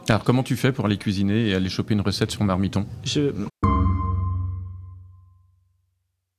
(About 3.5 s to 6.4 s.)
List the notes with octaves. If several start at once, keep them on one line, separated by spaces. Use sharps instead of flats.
C#2 F#2 C6